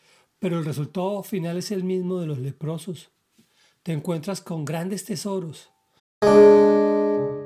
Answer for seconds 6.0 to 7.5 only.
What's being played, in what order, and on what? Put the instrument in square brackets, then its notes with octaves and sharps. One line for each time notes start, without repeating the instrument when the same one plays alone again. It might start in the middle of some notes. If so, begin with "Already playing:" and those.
[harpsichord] G#3 D4